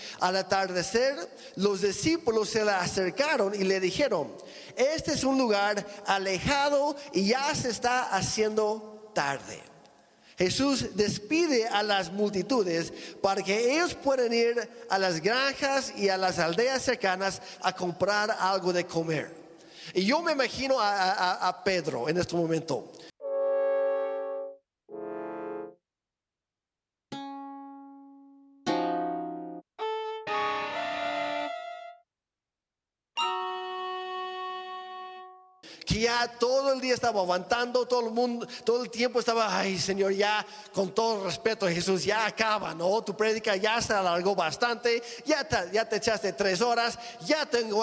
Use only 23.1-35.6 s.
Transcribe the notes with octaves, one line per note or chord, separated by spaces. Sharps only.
C#4 G4 A4 C#5
D3 F3 A3 E4 G#4
C#4
F3 C#4 D#4 F#4
A4
D4 G#4 D#5 C#6
E5 F5
F#4 A#5 C#6 D#6 E6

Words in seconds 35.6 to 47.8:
que ya todo el día estaba aguantando, todo el mundo, todo el tiempo estaba, ay Señor, ya con todo respeto Jesús, ya acaba, ¿no? Tu prédica ya se alargó bastante, ya te, ya te echaste tres horas, ya tengo